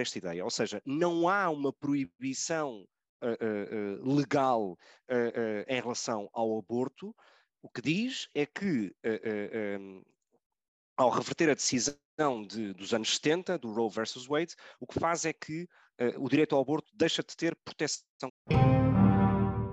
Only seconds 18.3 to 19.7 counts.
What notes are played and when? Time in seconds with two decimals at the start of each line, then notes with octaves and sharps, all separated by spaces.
18.50 D1 C3 D#3 C4
18.93 G2 A#2 G3